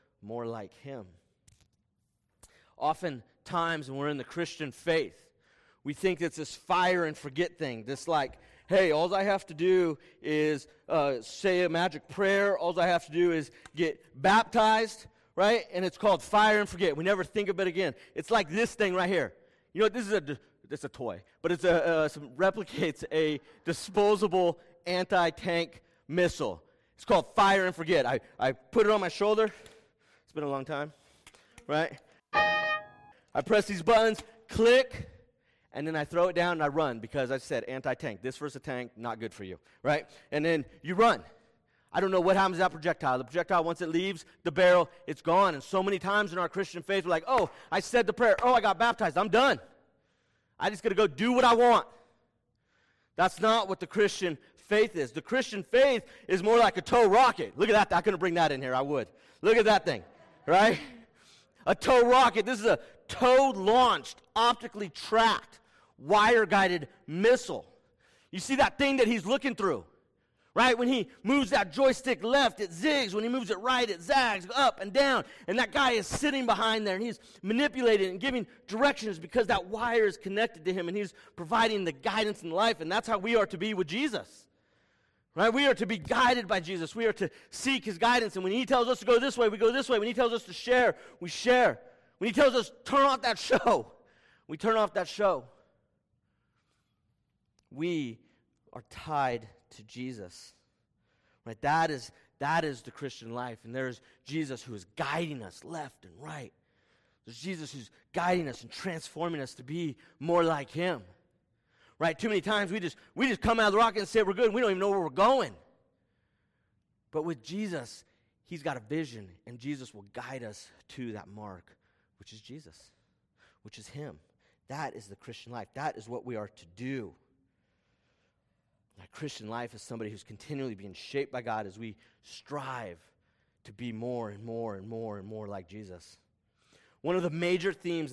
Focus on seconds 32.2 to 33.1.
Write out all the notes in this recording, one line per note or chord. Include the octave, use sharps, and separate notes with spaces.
D#5 G#5